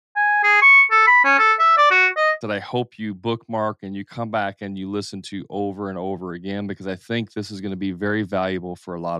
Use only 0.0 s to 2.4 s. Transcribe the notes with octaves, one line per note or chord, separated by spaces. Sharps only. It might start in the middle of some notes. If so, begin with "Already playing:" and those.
G#5
G#4
C#6
A4
B5
C#4
A4
E5
D5
F#4
D#5